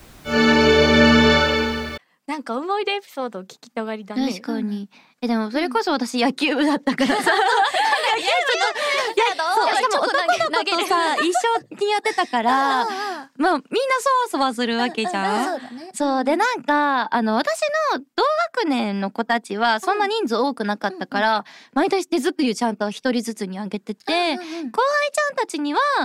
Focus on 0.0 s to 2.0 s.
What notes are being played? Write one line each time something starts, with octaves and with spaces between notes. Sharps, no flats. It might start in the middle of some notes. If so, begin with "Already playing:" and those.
D#2 A4 D5 F#6 A6 C#7